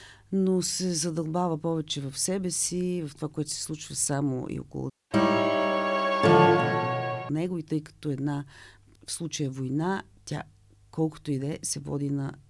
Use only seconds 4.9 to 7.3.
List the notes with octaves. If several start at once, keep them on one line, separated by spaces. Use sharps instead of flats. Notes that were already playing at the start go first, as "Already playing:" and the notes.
G3 D#4 E4 C#5
D3 D#3 F3
B2